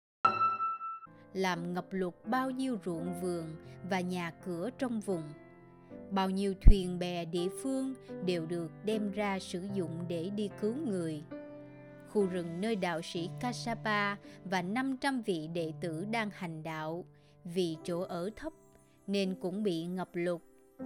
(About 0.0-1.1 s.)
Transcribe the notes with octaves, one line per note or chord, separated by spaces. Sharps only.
E6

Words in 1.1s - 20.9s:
làm ngập lụt bao nhiêu ruộng vườn và nhà cửa trong vùng bao nhiêu thuyền bè địa phương đều được đem ra sử dụng để đi cứu người khu rừng nơi đạo sĩ Kasapa và 500 vị đệ tử đang hành đạo vì chỗ ở thấp nên cũng bị ngập lụt.